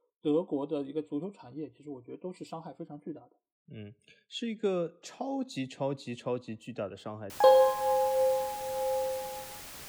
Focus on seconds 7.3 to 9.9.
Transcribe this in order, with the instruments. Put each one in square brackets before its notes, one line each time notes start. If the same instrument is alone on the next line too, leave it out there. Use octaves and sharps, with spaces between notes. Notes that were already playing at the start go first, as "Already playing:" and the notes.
[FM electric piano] C5 G#5